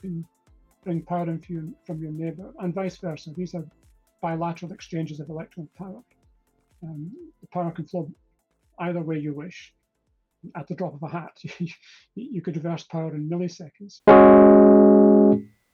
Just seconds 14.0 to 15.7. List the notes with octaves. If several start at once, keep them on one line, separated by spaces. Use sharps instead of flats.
G#3 C#4 F#4 G#4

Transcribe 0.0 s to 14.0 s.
can bring power in from, from your neighbour, and vice versa. These are bilateral exchanges of electrical power. Um, the power can flow either way you wish. At the drop of a hat, you could reverse power in milliseconds,